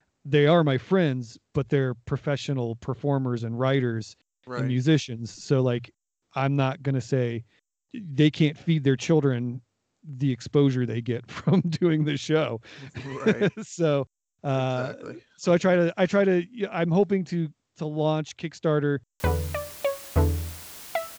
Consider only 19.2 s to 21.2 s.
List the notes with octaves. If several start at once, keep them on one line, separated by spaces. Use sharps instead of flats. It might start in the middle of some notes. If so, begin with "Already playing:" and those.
E2 D3 B4
D5
C#5
E2 D3
E5